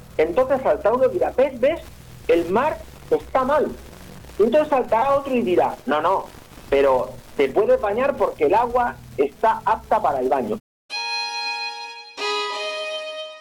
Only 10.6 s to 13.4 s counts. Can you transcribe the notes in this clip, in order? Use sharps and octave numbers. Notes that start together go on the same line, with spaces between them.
A#4 G#5
G#4 B5
D#5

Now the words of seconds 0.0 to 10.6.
entonces saltará uno y dirá, ¿ves, ves? El mar está mal. Entonces saltará otro y dirá, no, no, pero se puede bañar porque el agua está apta para el baño.